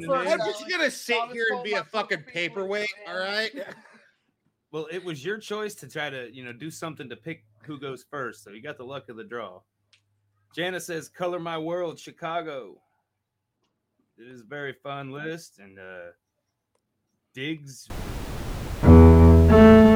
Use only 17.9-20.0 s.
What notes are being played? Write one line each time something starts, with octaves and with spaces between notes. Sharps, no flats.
E2
A3